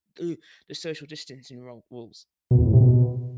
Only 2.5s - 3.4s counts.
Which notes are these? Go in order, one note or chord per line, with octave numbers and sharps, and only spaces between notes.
B2
E2
A2
C3
B2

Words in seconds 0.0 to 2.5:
uh, the social distancing rules?